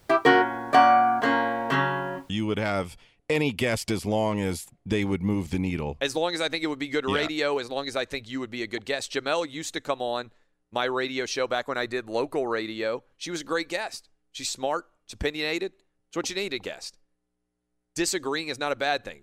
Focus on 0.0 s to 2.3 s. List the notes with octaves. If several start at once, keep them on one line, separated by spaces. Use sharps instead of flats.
E4 G4
A#2 F#3 C#4 F#4 A#4
A#2 A#3 C#4 D5 F#5
A#2 A#3 C#4
C#3 F#3 C#4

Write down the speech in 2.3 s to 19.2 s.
You would have any guest as long as they would move the needle. As long as I think it would be good Yeah. radio, as long as I think you would be a good guest. Jemele used to come on my radio show back when I did local radio. She was a great guest. She's smart, she's opinionated. It's what you need a guest. Disagreeing is not a bad thing.